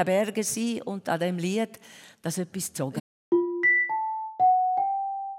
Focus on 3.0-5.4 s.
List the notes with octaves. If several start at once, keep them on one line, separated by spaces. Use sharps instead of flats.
F4
B6
A5
F#5
G5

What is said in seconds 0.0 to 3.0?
Bergen sein und an dem Lied, dass etwas gezogen